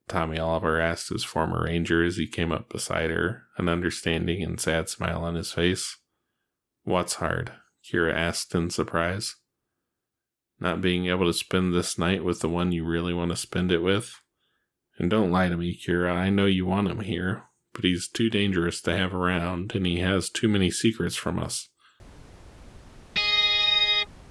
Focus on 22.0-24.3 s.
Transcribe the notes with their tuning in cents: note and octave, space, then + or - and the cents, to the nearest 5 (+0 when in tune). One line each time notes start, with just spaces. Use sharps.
G#4 +5 D#5 +0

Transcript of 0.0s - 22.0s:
Tommy Oliver asked his former ranger as he came up beside her, an understanding and sad smile on his face. What's hard? Kira asked in surprise. Not being able to spend this night with the one you really want to spend it with? And don't lie to me, Kira. I know you want him here but he's too dangerous to have around and he has too many secrets from us.